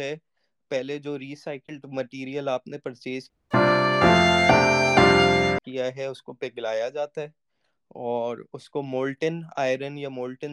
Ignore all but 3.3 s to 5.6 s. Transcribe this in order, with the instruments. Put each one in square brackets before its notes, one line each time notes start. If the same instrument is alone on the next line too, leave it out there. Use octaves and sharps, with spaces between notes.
[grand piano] C3 G3 D4 F4 [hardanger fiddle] D5
[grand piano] F2 F3 A3 [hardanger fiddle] F5
[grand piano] C3 A3 D4 [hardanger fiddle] G5
[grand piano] F2 C3 G3 D4 F4 [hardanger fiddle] F5